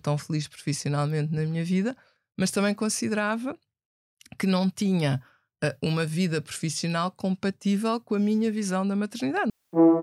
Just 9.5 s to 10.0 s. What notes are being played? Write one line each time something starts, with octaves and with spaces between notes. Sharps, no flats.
E3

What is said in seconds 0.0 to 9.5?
tão feliz profissionalmente na minha vida, mas também considerava que não tinha uh, uma vida profissional compatível com a minha visão da maternidade.